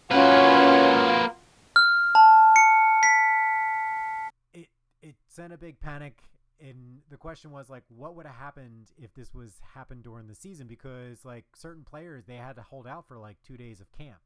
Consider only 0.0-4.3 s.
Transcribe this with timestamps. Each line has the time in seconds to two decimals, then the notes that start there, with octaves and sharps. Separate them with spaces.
0.11 A#3 C#4 F4 F#4 B4
1.76 F6
2.15 A5
2.56 C#7
3.03 B6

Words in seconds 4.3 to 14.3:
it it sent a big panic and the question was like what would have happened if this was happened during the season? Because like certain players they had to hold out for like two days of camp.